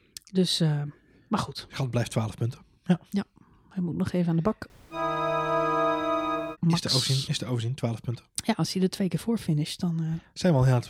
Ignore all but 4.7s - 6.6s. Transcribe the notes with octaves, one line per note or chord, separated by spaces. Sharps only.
D#3 E4 D#6